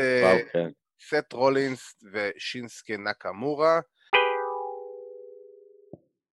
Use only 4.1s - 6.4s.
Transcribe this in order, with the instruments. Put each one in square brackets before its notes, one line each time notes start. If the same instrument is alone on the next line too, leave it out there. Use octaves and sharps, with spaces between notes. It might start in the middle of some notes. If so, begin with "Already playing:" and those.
[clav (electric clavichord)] G4 G#4 B4 G5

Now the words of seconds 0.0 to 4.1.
אה, כן. סט רולינס ושינסקי נקמורה.